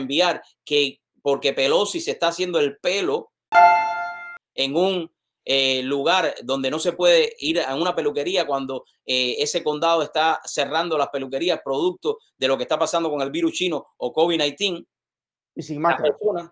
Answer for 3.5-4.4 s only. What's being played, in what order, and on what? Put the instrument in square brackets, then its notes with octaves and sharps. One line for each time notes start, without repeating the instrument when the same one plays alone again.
[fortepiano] F5 A5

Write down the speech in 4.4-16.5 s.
en un eh, lugar donde no se puede ir a una peluquería cuando eh, ese condado está cerrando las peluquerías producto de lo que está pasando con el virus chino o COVID-19. Y sin más.